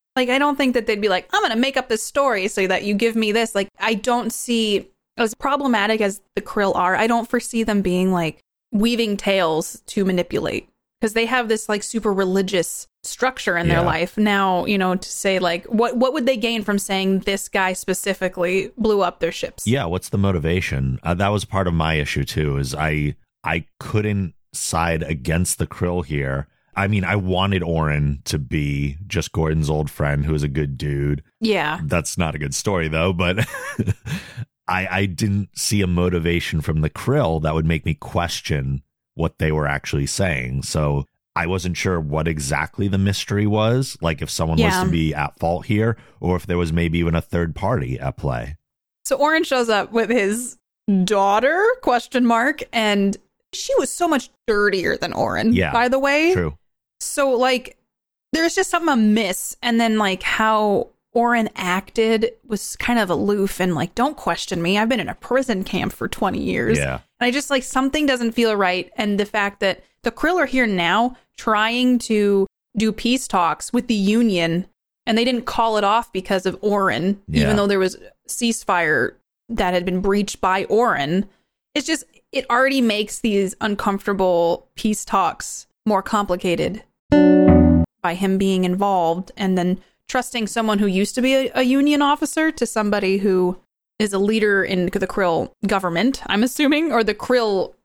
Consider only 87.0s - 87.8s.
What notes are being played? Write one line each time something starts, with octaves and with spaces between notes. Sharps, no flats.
F#3 D4
E2 B3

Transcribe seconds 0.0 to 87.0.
Like, I don't think that they'd be like, I'm going to make up this story so that you give me this. Like, I don't see, as problematic as the Krill are, I don't foresee them being like weaving tales to manipulate because they have this like super religious structure in Yeah. their life. Now, you know, to say like, what, what would they gain from saying this guy specifically blew up their ships? Yeah, what's the motivation? Uh, that was part of my issue too. Is I I couldn't side against the Krill here. I mean, I wanted Orin to be just Gordon's old friend who is a good dude. Yeah. That's not a good story though, but I I didn't see a motivation from the Krill that would make me question what they were actually saying. So I wasn't sure what exactly the mystery was, like if someone Yeah. was to be at fault here or if there was maybe even a third party at play. So Orin shows up with his daughter question mark and she was so much dirtier than Oren, Yeah, by the way. True. So like there's just something amiss and then like how Oren acted was kind of aloof and like don't question me. I've been in a prison camp for 20 years. Yeah. And I just like something doesn't feel right and the fact that the Krill are here now trying to do peace talks with the union and they didn't call it off because of Oren Yeah. even though there was ceasefire that had been breached by Oren. It's just it already makes these uncomfortable peace talks more complicated